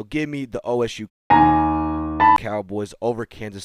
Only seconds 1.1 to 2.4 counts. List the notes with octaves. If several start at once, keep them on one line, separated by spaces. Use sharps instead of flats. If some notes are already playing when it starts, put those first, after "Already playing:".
D#2 D#3 G#5 A#5
A5 B5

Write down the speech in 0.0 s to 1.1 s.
give me the OSU